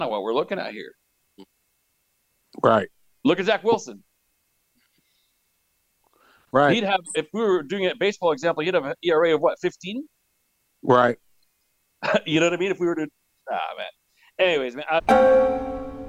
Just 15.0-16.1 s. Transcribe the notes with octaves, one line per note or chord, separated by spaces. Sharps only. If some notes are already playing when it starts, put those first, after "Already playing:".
C4 C#4 A4 C5 F#5 G5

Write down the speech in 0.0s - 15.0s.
of what we're looking at here. Right. Look at Zach Wilson. Right. He'd have if we were doing a baseball example, he'd have an ERA of what, 15? Right. you know what I mean? If we were to ah man. Anyways, man, I